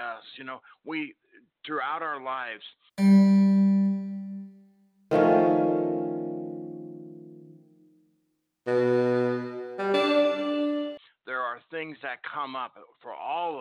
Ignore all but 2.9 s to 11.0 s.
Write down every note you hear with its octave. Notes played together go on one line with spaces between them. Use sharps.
G3
D#3 F3 A3 C#4
B2
G3
D4
D4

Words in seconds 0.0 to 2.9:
us. You know, we, throughout our lives,